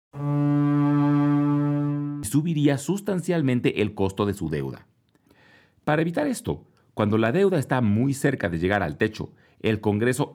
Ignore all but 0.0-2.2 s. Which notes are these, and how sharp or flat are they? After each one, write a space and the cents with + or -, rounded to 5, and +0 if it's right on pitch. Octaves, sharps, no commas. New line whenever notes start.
D3 -20